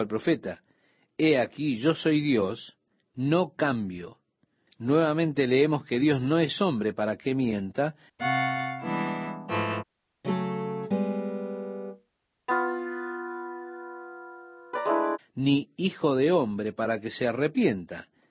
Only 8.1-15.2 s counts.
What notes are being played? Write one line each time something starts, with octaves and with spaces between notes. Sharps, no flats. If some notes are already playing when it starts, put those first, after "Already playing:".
C3 F5 F#5 C#6 A6
E3 G3 G#3 B3 D4 E4
G#2 E3 F3 A3
C#3 F#3 A3 A4
G3 G#3 B3
B3 F4
B4 D5 A#5
G#3 A3 D4 E4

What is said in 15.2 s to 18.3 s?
ni hijo de hombre para que se arrepienta.